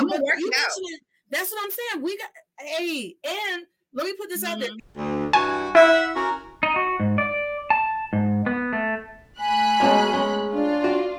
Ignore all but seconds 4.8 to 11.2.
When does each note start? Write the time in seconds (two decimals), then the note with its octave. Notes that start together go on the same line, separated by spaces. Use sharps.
4.97 D2
5.33 G2 E3 F#4 G#5
5.75 E4 E5 F#5
6.15 C#4 F#4 A#4
6.63 D#4
6.76 F#4
7.00 G#2
7.18 D5
7.70 A5
8.13 G#2
8.46 B3
8.73 A3
9.40 A3 G#5 B5 F#6
9.80 B2 G#3 A#3 C#4 F#4
10.13 G#3 C#4
10.52 D4 F4
10.84 F#4 D5